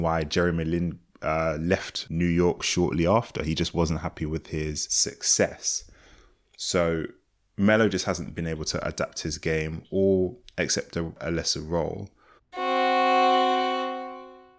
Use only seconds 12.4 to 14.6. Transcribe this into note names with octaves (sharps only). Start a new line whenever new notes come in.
C4 F#4